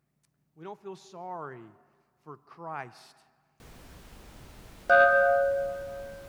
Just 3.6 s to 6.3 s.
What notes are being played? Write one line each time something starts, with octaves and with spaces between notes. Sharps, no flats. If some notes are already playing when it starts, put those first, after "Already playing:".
C#5 F5 D#6 F#6 G6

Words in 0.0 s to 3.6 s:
We don't feel sorry for Christ.